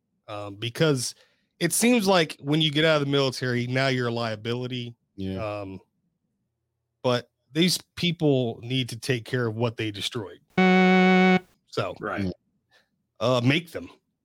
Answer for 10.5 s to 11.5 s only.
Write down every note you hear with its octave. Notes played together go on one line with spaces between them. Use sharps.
F#3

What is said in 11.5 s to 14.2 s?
So Right. Uh make them.